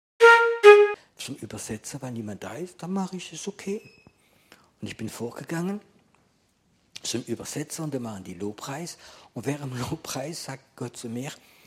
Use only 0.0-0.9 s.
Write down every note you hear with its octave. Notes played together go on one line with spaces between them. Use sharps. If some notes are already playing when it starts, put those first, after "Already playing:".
A#4
G#4